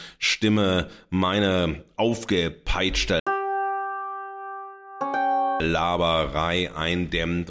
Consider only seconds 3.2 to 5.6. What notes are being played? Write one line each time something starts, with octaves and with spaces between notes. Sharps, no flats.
G4
C#4
G5